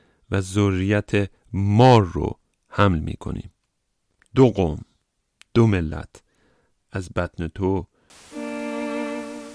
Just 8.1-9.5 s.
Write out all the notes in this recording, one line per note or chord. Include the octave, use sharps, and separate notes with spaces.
A#3 D4